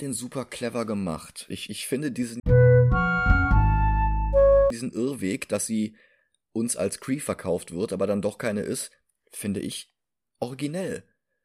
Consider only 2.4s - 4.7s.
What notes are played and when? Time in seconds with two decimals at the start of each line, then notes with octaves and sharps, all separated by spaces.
2.46 F2 B2 B4
2.91 F3 F#5 C#6 F6
3.26 F2 C#4
3.51 G#1 A5
4.34 C#5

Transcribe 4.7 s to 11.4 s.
diesen Irrweg, dass sie uns als Cree verkauft wird, aber dann doch keine ist, finde ich originell.